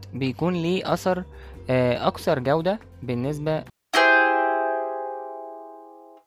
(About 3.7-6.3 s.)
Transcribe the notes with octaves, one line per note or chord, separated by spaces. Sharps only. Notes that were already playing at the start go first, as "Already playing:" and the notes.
E4 G4 G#4 C5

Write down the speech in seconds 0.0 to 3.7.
بيكون ليه أثر أكثر جودة بالنسبة